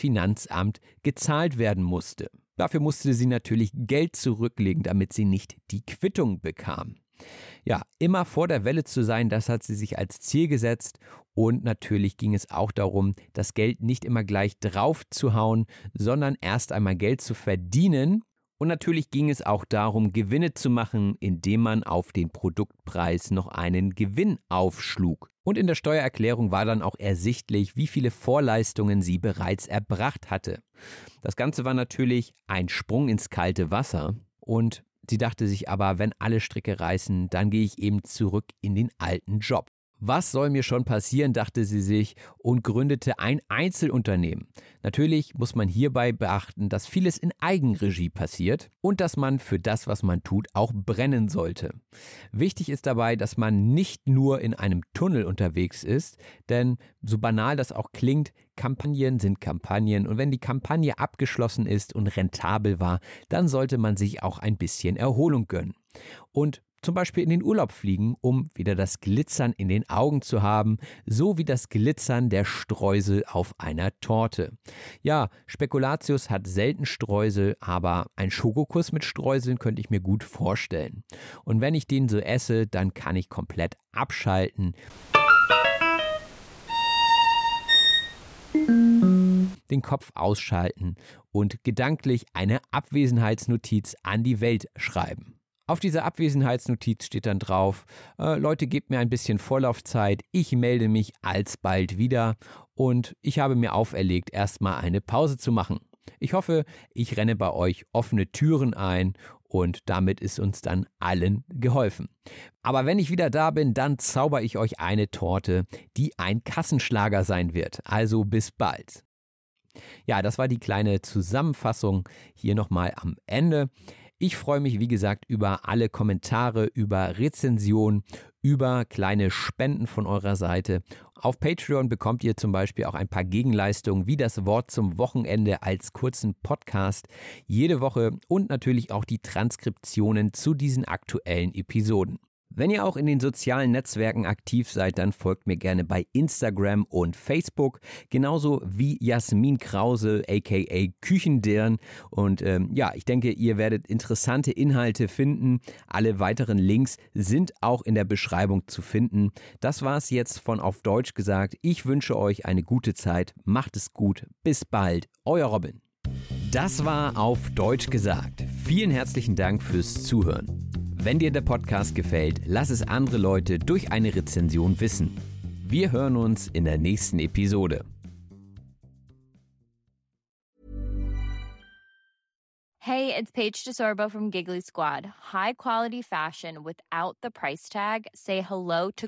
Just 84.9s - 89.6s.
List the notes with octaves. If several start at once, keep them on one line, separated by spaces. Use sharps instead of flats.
A4 D5
E6 F6
B4 D#5 A#5 E6
C#5 E5
E4
D#5
A#5
A#6
D#4
A#3
F#3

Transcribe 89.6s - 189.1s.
den Kopf ausschalten und gedanklich eine Abwesenheitsnotiz an die Welt schreiben. Auf dieser Abwesenheitsnotiz steht dann drauf, äh, Leute, gebt mir ein bisschen Vorlaufzeit, ich melde mich alsbald wieder und ich habe mir auferlegt, erstmal eine Pause zu machen. Ich hoffe, ich renne bei euch offene Türen ein und damit ist uns dann allen geholfen. Aber wenn ich wieder da bin, dann zauber ich euch eine Torte, die ein Kassenschlager sein wird. Also bis bald. Ja, das war die kleine Zusammenfassung hier nochmal am Ende. Ich freue mich, wie gesagt, über alle Kommentare, über Rezensionen, über kleine Spenden von eurer Seite. Auf Patreon bekommt ihr zum Beispiel auch ein paar Gegenleistungen, wie das Wort zum Wochenende als kurzen Podcast jede Woche und natürlich auch die Transkriptionen zu diesen aktuellen Episoden. Wenn ihr auch in den sozialen Netzwerken aktiv seid, dann folgt mir gerne bei Instagram und Facebook, genauso wie Jasmin Krause, aka Küchendirn. Und ähm, ja, ich denke, ihr werdet interessante Inhalte finden. Alle weiteren Links sind auch in der Beschreibung zu finden. Das war's jetzt von auf Deutsch gesagt. Ich wünsche euch eine gute Zeit. Macht es gut. Bis bald. Euer Robin. Das war auf Deutsch gesagt. Vielen herzlichen Dank fürs Zuhören. Wenn dir der Podcast gefällt, lass es andere Leute durch eine Rezension wissen. Wir hören uns in der nächsten Episode. Hey, it's Paige DeSorbo from Giggly Squad. High quality fashion without the price tag. Say hello to